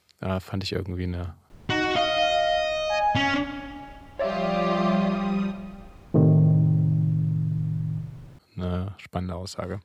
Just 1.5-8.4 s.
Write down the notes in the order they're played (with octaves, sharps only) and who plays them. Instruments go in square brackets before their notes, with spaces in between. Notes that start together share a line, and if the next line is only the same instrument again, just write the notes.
[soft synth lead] D#4 [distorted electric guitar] F#4
[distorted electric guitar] D#5 [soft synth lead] F5
[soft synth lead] G#5
[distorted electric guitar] C#4
[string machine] F3 G3 D#6 [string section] F4 G4 [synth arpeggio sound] C#5 D5 E5
[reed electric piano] A2 C3 D#3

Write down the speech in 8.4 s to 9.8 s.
eine spannende Aussage.